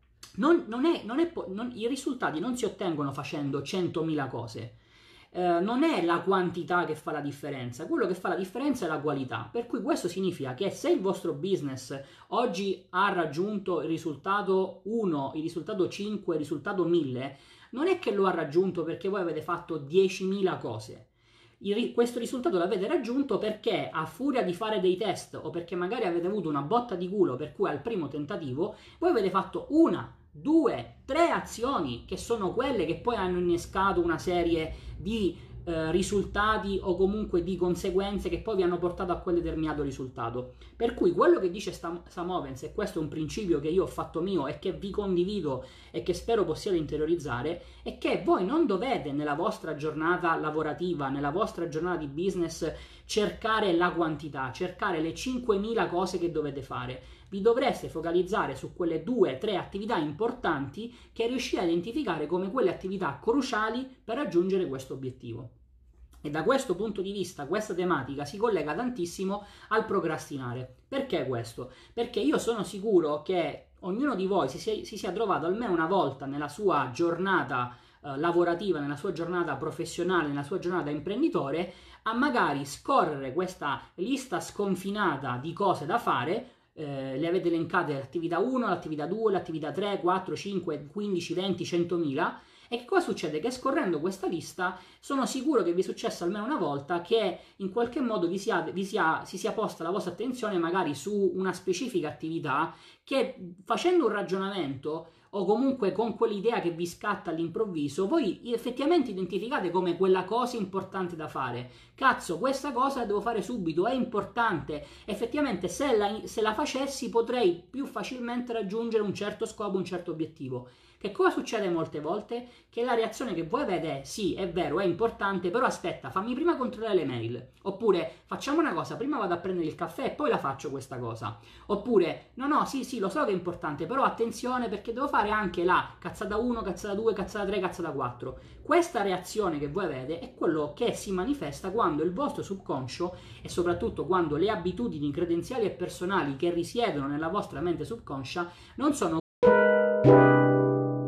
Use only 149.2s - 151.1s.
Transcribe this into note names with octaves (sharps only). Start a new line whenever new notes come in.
G#3 A#4 B4
C3 D4 E4 G4 G#4 B4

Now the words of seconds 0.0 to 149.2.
non, non è, non è, I risultati non si ottengono facendo 100.000 cose. Eh, non è la quantità che fa la differenza, quello che fa la differenza è la qualità. Per cui questo significa che se il vostro business oggi ha raggiunto il risultato 1, il risultato 5, il risultato 1000, non è che lo ha raggiunto perché voi avete fatto 10.000 cose. Questo risultato l'avete raggiunto perché a furia di fare dei test o perché magari avete avuto una botta di culo per cui al primo tentativo voi avete fatto una, due, tre azioni che sono quelle che poi hanno innescato una serie di eh, risultati o comunque di conseguenze che poi vi hanno portato a quel determinato risultato. Per cui quello che dice Sam Ovens, e questo è un principio che io ho fatto mio e che vi condivido e che spero possiate interiorizzare, è che voi non dovete nella vostra giornata lavorativa, nella vostra giornata di business, cercare la quantità, cercare le 5.000 cose che dovete fare vi dovreste focalizzare su quelle due, tre attività importanti che riuscite a identificare come quelle attività cruciali per raggiungere questo obiettivo. E da questo punto di vista questa tematica si collega tantissimo al procrastinare. Perché questo? Perché io sono sicuro che ognuno di voi si sia, si sia trovato almeno una volta nella sua giornata eh, lavorativa, nella sua giornata professionale, nella sua giornata imprenditore, a magari scorrere questa lista sconfinata di cose da fare eh, le avete elencate l'attività 1, l'attività 2, l'attività 3, 4, 5, 15, 20, 100.000 e che cosa succede? Che scorrendo questa lista sono sicuro che vi è successo almeno una volta che in qualche modo vi sia, vi sia, si sia posta la vostra attenzione magari su una specifica attività che facendo un ragionamento o comunque con quell'idea che vi scatta all'improvviso, voi effettivamente identificate come quella cosa importante da fare. Cazzo, questa cosa la devo fare subito, è importante. Effettivamente se la, se la facessi potrei più facilmente raggiungere un certo scopo, un certo obiettivo. Che cosa succede molte volte? Che la reazione che voi avete è sì, è vero, è importante, però aspetta, fammi prima controllare le mail. Oppure facciamo una cosa, prima vado a prendere il caffè e poi la faccio questa cosa. Oppure no, no, sì, sì, lo so che è importante, però attenzione perché devo fare anche la cazzata 1, cazzata 2, cazzata 3, cazzata 4. Questa reazione che voi avete è quello che si manifesta quando il vostro subconscio e soprattutto quando le abitudini credenziali e personali che risiedono nella vostra mente subconscia non sono